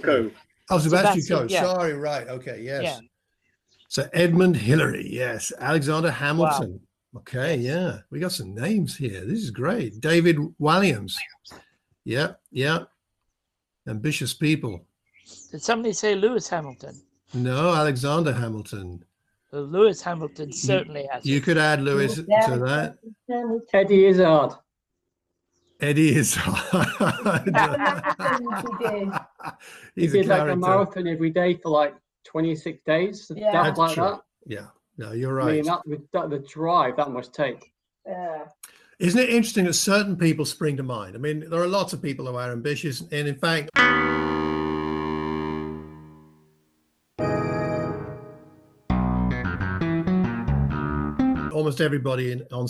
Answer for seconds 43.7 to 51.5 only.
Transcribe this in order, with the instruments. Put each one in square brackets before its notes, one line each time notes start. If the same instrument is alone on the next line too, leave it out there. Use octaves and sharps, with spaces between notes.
[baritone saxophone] D#2 [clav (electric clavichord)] B3 C#4
[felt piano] G1 C#2 D#3 [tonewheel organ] B2 E3 [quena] G#4 [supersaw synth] D#5 D7
[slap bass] B1
B2
F2
F#2
E3
F#3
A#2
C#2
D2
C4
D2